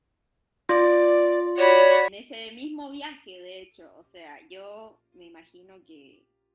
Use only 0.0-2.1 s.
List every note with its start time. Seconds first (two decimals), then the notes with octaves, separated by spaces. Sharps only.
0.69 F4 D5
1.58 F#4 C#5 D5 B5